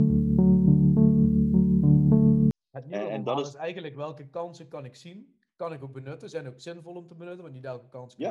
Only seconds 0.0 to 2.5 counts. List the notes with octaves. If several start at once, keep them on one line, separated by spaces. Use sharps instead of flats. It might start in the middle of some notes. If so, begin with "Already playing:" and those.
Already playing: D3 F#3 A3
D2
F#3
D3
A3
D2
F#3
D3
A3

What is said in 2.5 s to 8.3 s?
Het nieuwe en, normaal dat is... is eigenlijk welke kansen kan ik zien, kan ik ook benutten, zijn ook zinvol om te benutten, want niet elke kans kan ja.